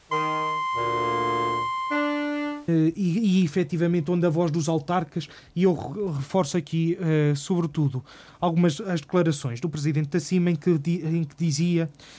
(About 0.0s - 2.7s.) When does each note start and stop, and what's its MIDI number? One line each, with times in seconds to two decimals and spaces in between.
0.12 0.57 51
0.12 2.30 84
0.75 1.63 38
0.75 1.63 46
1.92 2.59 62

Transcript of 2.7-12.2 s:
e, e efetivamente onde a voz dos autarcas e eu reforço aqui uh, sobretudo algumas as declarações do presidente da CIMA em que, em que dizia